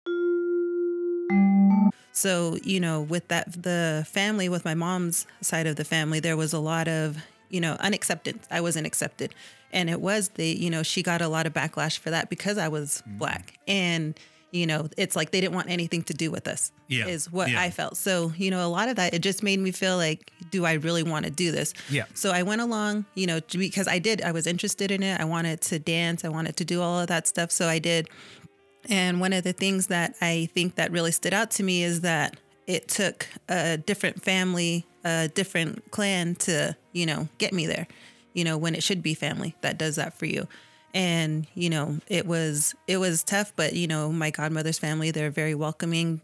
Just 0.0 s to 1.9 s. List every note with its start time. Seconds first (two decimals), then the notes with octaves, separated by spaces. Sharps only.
0.06 F4
1.30 G3
1.70 A3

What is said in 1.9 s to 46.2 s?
so you know with that the family with my mom's side of the family there was a lot of you know, unacceptance. I wasn't accepted. And it was the, you know, she got a lot of backlash for that because I was mm-hmm. black. And, you know, it's like they didn't want anything to do with us, yeah. is what yeah. I felt. So, you know, a lot of that, it just made me feel like, do I really want to do this? Yeah. So I went along, you know, because I did, I was interested in it. I wanted to dance, I wanted to do all of that stuff. So I did. And one of the things that I think that really stood out to me is that it took a different family, a different clan to, you know, get me there, you know, when it should be family that does that for you. And, you know, it was it was tough, but you know, my godmother's family, they're very welcoming.